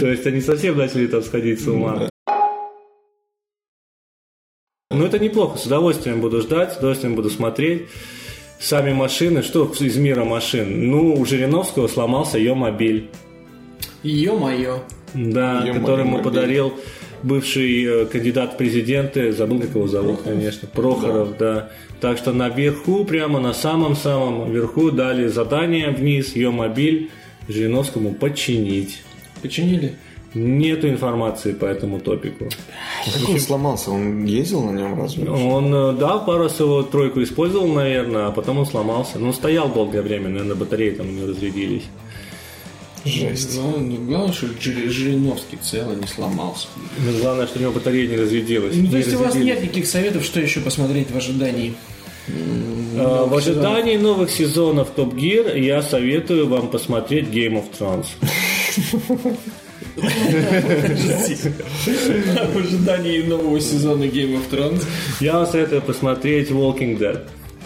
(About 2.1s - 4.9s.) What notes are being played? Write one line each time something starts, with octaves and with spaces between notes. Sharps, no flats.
G#4 G#5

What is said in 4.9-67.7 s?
Но это неплохо, с удовольствием буду ждать, с удовольствием буду смотреть. Сами машины, что из мира машин? Ну, у Жириновского сломался ее мобиль, Ё-моё. да, Её который ему мобиль. подарил бывший э, кандидат в президенты, забыл, как его зовут, конечно, Прохоров, да. Так что наверху, прямо на самом-самом верху дали задание вниз, ее мобиль Жириновскому починить. Починили? Нету информации по этому топику. Как он сломался? Он ездил на нем разве? Он, э, да, пару раз его тройку использовал, наверное, а потом он сломался. Ну, стоял долгое время, наверное, батареи там у него разрядились. Жесть. Ну, ну, главное, что Жири- Жириновский целый не сломался. Но главное, что у него батарея не разрядилась. Ну, то Не есть у вас нет никаких советов, что еще посмотреть в ожидании? А, В ожидании новых сезонов Топ Гир я советую вам посмотреть Game of Thrones. В ожидании нового сезона Game of Thrones. Я вам советую посмотреть Walking Dead.